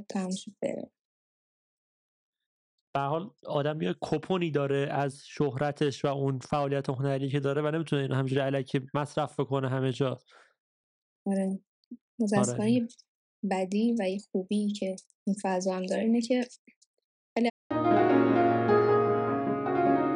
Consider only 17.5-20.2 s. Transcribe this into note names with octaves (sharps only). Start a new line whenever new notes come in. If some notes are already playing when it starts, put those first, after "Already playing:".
A#2 D#4
F4
G#3
F#4
A#2 C#4
G#3
F4
A#2
G#3 G#4
A#2 G#4
G#3
C#3
G#3
C#3 F#4
F4
G#3 C#4
D#4